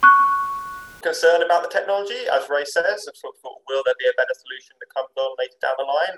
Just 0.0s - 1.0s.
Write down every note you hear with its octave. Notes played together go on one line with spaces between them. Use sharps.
C#6 F#6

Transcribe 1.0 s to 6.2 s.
concern about the technology, as Ray says, of sort of, will there be a better solution that comes on later down the line?